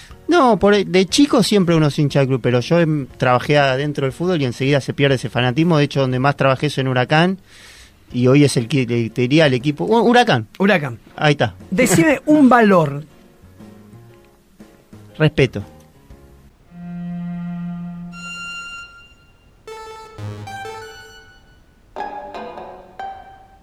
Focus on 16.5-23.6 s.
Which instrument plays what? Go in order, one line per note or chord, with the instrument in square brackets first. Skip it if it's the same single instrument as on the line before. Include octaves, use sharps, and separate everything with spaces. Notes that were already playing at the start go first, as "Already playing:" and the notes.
[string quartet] F3
F6
[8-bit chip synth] A4
G#2
G5
A4
F#6
[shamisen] G3 D4 G#5
F3 A3 B4
F#3
G5